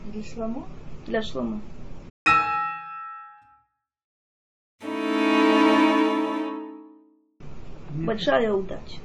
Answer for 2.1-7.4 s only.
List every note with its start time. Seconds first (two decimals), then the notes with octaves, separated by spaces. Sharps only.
2.26 G#5 E6 A#6 D#7
4.84 A3 C#4 D#4 E4 A4